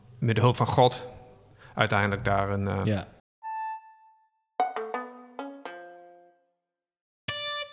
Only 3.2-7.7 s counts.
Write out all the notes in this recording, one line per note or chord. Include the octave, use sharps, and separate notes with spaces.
A5
F#5
A3
B3
C#4
F3
D5